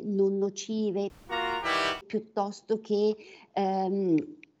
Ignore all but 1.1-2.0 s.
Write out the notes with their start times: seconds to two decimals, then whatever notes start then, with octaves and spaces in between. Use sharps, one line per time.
1.29 A#3 F4 F#4 A#5
1.63 D#3 E3 G3 E4 F#4 G4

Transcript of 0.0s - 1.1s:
non nocive